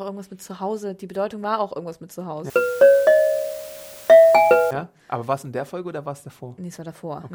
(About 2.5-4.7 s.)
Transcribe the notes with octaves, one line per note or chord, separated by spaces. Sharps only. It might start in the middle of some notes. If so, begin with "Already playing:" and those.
B4
C#5
D#5
E5
G#5
B4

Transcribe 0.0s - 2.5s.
irgendwas mit zu Hause. Die Bedeutung war auch irgendwas mit zu Hause.